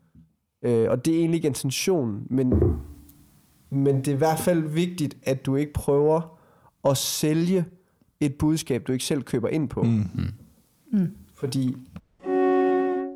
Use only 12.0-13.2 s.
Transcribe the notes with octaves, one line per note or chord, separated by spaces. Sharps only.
C#4 F#4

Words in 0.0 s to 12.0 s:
Øh, og det er egentlig ikke intentionen, men, men det er i hvert fald vigtigt, at du ikke prøver at sælge et budskab, du ikke selv køber ind på. Mm. Mm. Fordi